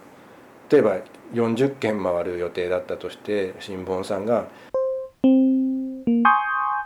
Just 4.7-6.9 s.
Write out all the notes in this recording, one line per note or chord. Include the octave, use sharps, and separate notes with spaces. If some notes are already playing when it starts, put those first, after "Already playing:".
C5
C4
A#3
G#5 C6 C#6 D#6 G6